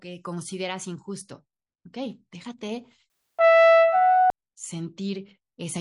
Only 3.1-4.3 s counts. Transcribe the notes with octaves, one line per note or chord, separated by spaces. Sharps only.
E5
F#5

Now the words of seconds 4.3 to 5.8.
sentir esa